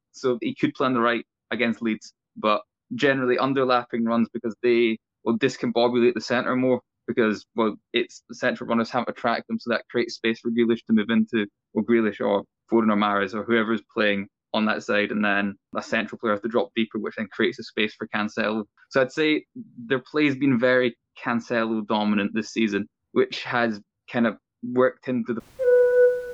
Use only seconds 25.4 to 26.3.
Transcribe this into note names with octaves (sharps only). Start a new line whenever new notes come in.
C5
B4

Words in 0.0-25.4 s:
So he could play on the right against Leeds, but generally underlapping runs because they will discombobulate the centre more because well, it's the central runners haven't track them, so that creates space for Grealish to move into, or Grealish or Foden or Mahrez or whoever's playing on that side, and then a central player has to drop deeper, which then creates a space for Cancel. So I'd say their play's been very Cancelo dominant this season, which has kind of worked into the